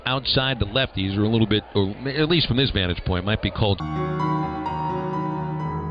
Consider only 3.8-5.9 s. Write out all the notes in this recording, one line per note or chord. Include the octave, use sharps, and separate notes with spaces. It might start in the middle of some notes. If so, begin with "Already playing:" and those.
Already playing: D#2 C#6
F#3
D#3 B5
D#2
D#2 A#5
F#3
D#3 B5
D#2
E1 B5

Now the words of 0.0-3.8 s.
outside to lefties, or a little bit, or at least from this vantage point, might be called